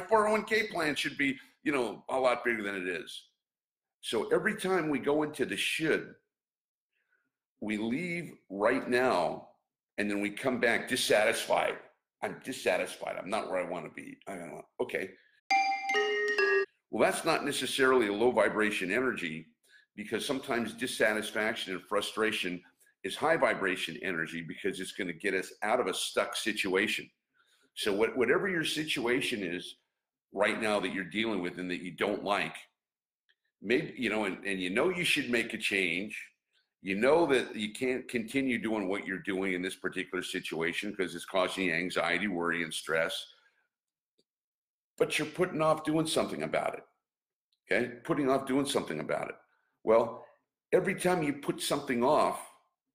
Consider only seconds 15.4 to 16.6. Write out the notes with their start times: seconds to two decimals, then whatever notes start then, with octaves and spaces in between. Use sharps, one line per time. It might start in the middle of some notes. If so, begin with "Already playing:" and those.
15.50 G5 C7
15.89 C7
15.94 G#4 A#6
16.28 A#6
16.38 G4 G#6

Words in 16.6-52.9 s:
Well, that's not necessarily a low vibration energy because sometimes dissatisfaction and frustration is high vibration energy because it's going to get us out of a stuck situation. So, what, whatever your situation is right now that you're dealing with and that you don't like, maybe you know and, and you know you should make a change you know that you can't continue doing what you're doing in this particular situation because it's causing you anxiety worry and stress. But you're putting off doing something about it okay? Putting off doing something about it. Well every time you put something off